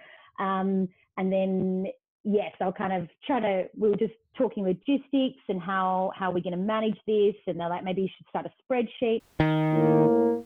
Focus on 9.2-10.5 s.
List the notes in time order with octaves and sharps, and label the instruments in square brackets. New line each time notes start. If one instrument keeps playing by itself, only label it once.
[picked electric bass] D#3
[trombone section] A2 A#3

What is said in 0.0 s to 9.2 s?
Um, and then, yes, I'll kind of try to, we were just talking logistics and how, how we're going to manage this. And they're like, maybe you should start a spreadsheet.